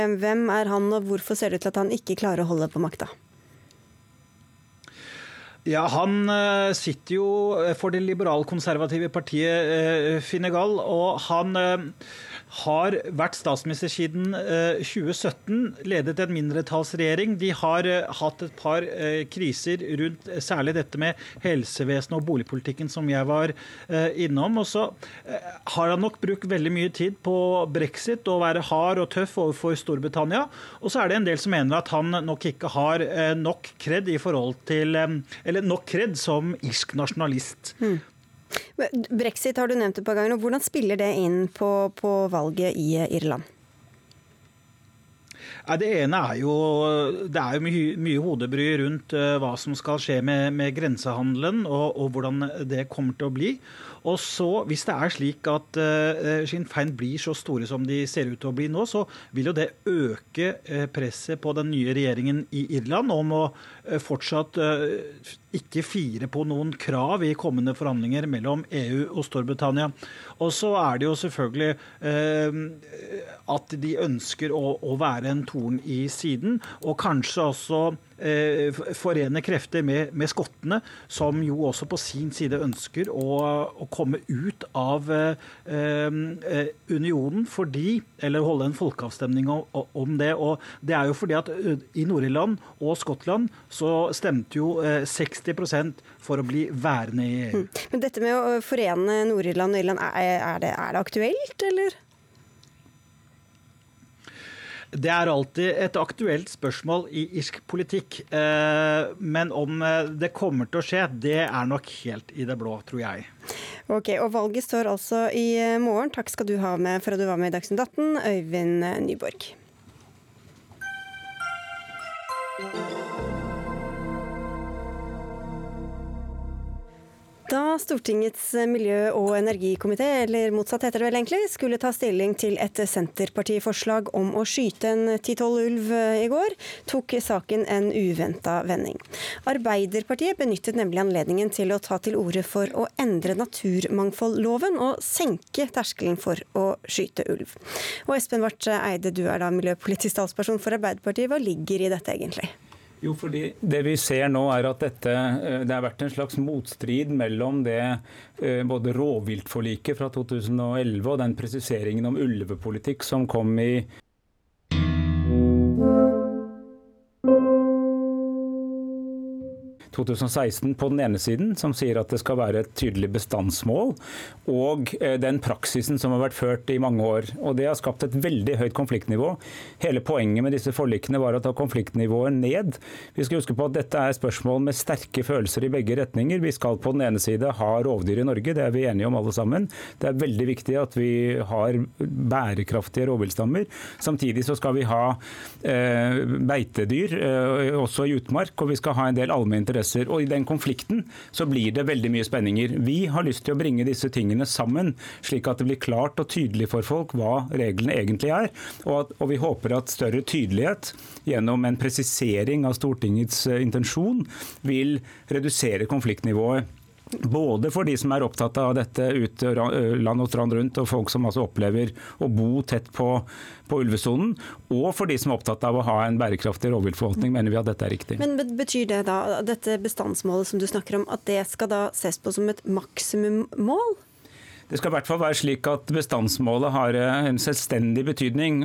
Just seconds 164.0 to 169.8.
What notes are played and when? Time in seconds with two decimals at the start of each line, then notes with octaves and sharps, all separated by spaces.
164.71 E2 D#3
165.24 B2
165.77 A3 C4
167.24 C4 C5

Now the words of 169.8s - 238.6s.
2016 på den ene siden, som sier at det skal være et tydelig bestandsmål, og den praksisen som har vært ført i mange år. Og Det har skapt et veldig høyt konfliktnivå. Hele poenget med disse forlikene var å ta konfliktnivået ned. Vi skal huske på at dette er spørsmål med sterke følelser i begge retninger. Vi skal på den ene side ha rovdyr i Norge. det er vi enige om alle sammen. Det er veldig viktig at vi har bærekraftige rovviltstammer. Samtidig så skal vi ha eh, beitedyr, eh, også i utmark, og vi skal ha en del allmenne interesser. Og I den konflikten så blir det veldig mye spenninger. Vi har lyst til å bringe disse tingene sammen, slik at det blir klart og tydelig for folk hva reglene egentlig er. Og, at, og vi håper at større tydelighet gjennom en presisering av Stortingets eh, intensjon vil redusere konfliktnivået. Både for de som er opptatt av dette ute land og strand rundt, og folk som altså opplever å bo tett på, på ulvesonen, og for de som er opptatt av å ha en bærekraftig rovviltforvaltning, mener vi at dette er riktig. Men Betyr det da, dette bestandsmålet som du snakker om, at det skal da ses på som et maksimummål? Det skal i hvert fall være slik at bestandsmålet har eh, en selvstendig betydning.